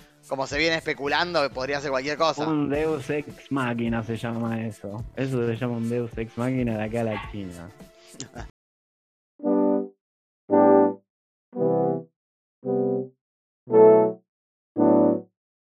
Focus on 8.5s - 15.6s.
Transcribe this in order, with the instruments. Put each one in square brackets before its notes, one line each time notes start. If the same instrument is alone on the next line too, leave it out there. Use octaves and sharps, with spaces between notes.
[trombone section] G3 B3 D4
A2 G3 B3 D4 G4
C3 E3 G3 B3
C3 G3 B3
B2 F#3 A3 E4 A4
A2 F#3 B3 D4